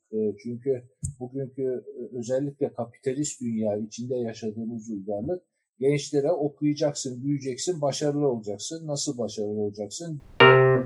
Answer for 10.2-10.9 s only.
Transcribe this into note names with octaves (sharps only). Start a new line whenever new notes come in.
C3 A#4